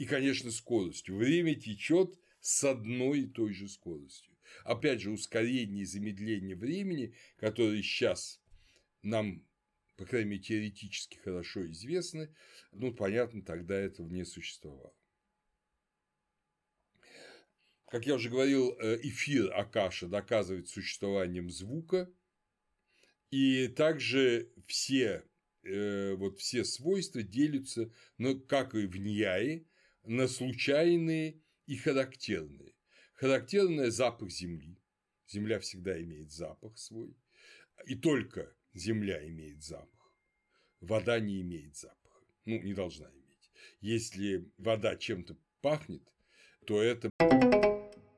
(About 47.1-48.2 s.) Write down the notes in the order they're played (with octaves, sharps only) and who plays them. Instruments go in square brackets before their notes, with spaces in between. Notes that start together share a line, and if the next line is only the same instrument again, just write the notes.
[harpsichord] E3
C3
B3
G#3
G#3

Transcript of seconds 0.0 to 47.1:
конечно, скоростью. Время течет с одной и той же скоростью. Опять же, ускорение и замедление времени, которые сейчас нам, по крайней мере, теоретически хорошо известны, ну, понятно, тогда этого не существовало. Как я уже говорил, э, эфир Акаша доказывает существованием звука, и также все Э, вот все свойства делятся, ну, как и в Ньяе, на случайные и характерные. Характерный запах земли. Земля всегда имеет запах свой. И только земля имеет запах. Вода не имеет запаха. Ну, не должна иметь. Если вода чем-то пахнет, то это